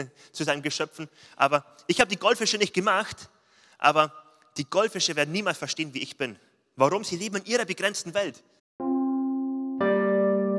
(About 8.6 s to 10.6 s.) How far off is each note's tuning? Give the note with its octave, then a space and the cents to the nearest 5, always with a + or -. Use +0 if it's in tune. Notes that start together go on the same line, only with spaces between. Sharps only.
C4 +30 F4 +0
G3 +0 A#3 -30 D5 +10